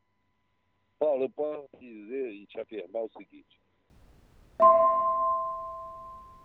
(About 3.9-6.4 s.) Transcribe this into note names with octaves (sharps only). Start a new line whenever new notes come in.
E5 C6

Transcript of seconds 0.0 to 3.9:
Paulo, eu posso dizer e te afirmar o seguinte: